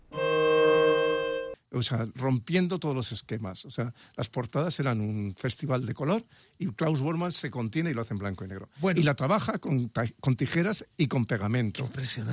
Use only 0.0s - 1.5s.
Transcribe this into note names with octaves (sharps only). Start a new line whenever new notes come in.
D#3 C5